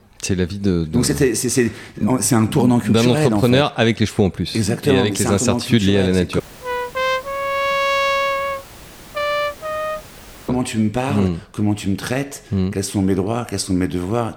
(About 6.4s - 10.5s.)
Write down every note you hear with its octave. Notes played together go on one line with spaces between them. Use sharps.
B4
C5
C#5
D5
D#5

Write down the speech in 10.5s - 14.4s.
Comment tu me parles, Mm. comment tu me traites, Mm. quels sont mes droits, quels sont mes devoirs.